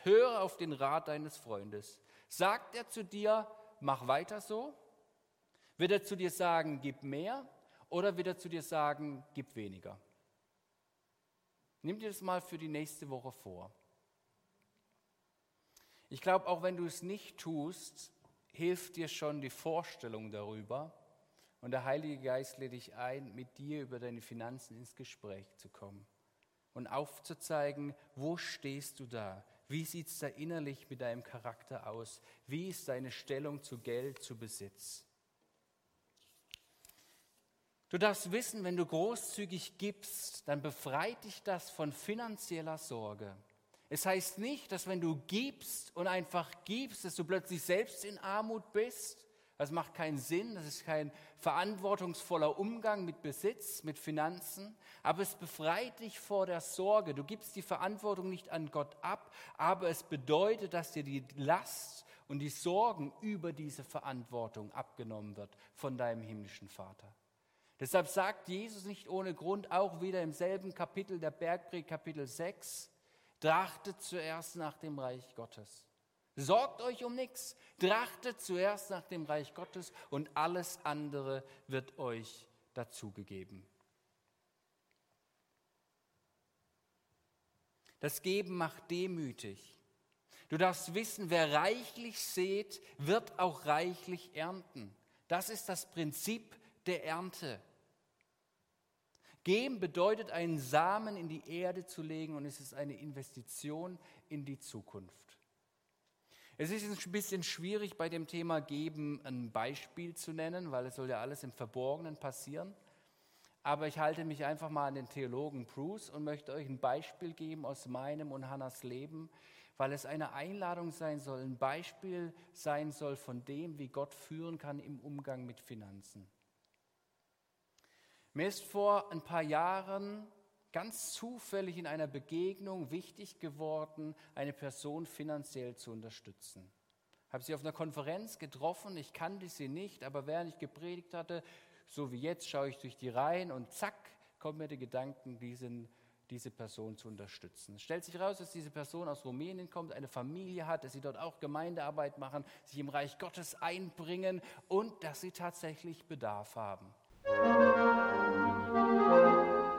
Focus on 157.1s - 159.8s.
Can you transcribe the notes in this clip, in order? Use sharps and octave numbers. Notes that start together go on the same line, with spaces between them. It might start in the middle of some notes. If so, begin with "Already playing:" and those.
G#2 C#5
A#3 C#5
A#3 C5
A#3 A#4
G3
G#2
G2
A#3
A#3
A#3 G4
G4
A#3
G#4
F3 C5
F2 G#4
F2